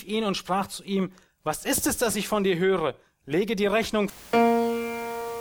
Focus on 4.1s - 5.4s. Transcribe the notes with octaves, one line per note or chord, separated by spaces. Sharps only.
A#3